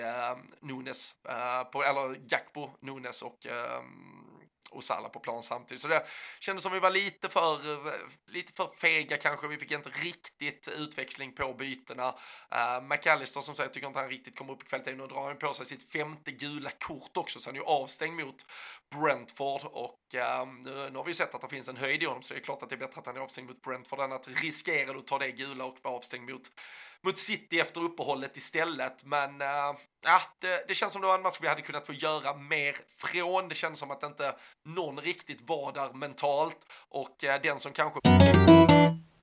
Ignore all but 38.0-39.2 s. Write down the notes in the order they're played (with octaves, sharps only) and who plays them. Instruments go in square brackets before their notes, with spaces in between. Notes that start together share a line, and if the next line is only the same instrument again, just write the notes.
[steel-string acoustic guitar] F#2 B3
C#4
F#2
G4
E3 E4
E3 D4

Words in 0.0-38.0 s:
eh, Nunes, eh, på, eller Gakpo, Nunes och eh, och Salah på plan samtidigt. Så det kändes som vi var lite för, lite för fega kanske. Vi fick inte riktigt utväxling på bytena. Uh, McAllister som säger tycker inte han riktigt kommer upp i kvaliteten Nu drar han på sig sitt femte gula kort också så han är ju avstängd mot Brentford och nu, ehm, nu har vi sett att det finns en höjd i honom så det är klart att det är bättre att han är avstängd mot Brentford än att riskera att ta det gula och vara avstängd mot mot City efter uppehållet istället. Men äh, ja, det, det, känns som det var en match vi hade kunnat få göra mer från. Det känns som att inte någon riktigt var där mentalt och äh, den som kanske